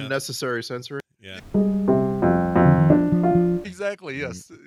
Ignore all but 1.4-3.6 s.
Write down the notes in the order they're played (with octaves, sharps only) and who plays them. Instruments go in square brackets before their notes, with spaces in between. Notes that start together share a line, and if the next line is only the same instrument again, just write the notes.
[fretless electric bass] G3 [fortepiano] G#3
[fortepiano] C3
F2
F2
[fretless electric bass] D3
D#3
[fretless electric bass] F3 [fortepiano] D4
[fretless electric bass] F3
[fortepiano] F4
[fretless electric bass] F3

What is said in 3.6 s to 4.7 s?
Exactly. Yes.